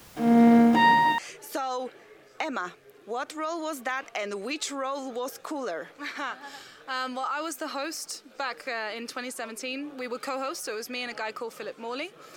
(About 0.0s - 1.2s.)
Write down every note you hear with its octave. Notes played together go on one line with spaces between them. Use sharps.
A#3
A#5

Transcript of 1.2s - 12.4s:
So, Emma, what role was that, and which role was cooler? Um, well, I was the host back uh, in 2017. We were co-hosts, so it was me and a guy called Philip Morley,